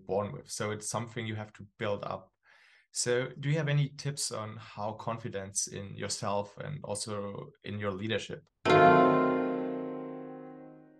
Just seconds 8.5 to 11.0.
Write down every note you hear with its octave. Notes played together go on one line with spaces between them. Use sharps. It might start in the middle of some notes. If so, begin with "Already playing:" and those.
D#3 F#3 A3 C4 F4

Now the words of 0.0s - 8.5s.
born with. So it's something you have to build up. So do you have any tips on how confidence in yourself and also in your leadership